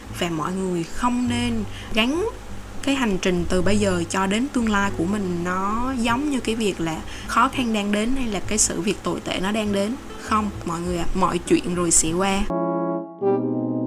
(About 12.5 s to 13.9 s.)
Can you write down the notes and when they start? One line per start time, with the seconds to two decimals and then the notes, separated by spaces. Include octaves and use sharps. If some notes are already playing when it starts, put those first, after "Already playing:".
Already playing: F3 G#3 C#4 E4
13.20 B2 G3 G#3 C4 D#4 G4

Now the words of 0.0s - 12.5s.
và mọi người không nên gắn cái hành trình từ bây giờ cho đến tương lai của mình. Nó giống như cái việc là khó khăn đang đến hay là cái sự việc tồi tệ nó đang đến không? Mọi người ạ à, mọi chuyện rồi sẽ qua.